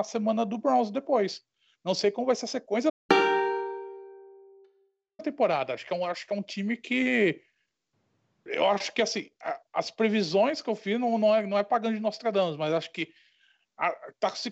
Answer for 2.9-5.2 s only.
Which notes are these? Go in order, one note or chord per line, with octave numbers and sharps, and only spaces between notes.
G4 A#4